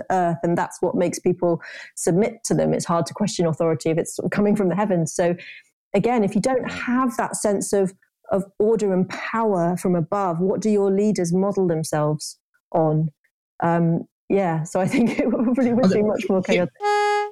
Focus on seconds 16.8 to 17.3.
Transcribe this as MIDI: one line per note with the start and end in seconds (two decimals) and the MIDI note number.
16.81 17.24 68